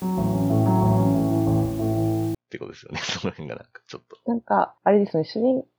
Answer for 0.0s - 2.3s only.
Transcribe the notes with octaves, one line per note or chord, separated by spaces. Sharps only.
F#3
A1
C#4
A2
F#3
A1
C#4
A2
E3
A1
A1
A2
E3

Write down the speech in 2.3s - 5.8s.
てことですよね。その辺がなんかちょっと。なんか、あれですね、主人